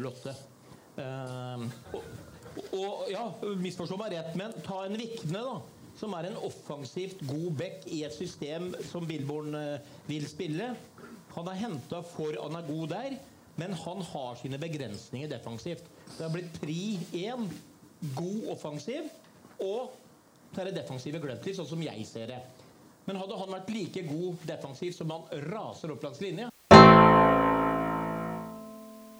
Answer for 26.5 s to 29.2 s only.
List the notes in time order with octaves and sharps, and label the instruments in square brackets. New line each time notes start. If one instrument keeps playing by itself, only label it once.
[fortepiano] A1 [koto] A3 C4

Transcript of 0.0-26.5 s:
08. og, og ja, misforstå meg rett, men ta en Vikne, da som er en offensivt god back i et system som Billborn eh, vil spille. Han er henta for Han er god der, men han har sine begrensninger defensivt. Det har blitt pri 1, god offensiv, og så er det defensive glemt litt, sånn som jeg ser det. Men hadde han vært like god defensiv som han raser opp langs linja,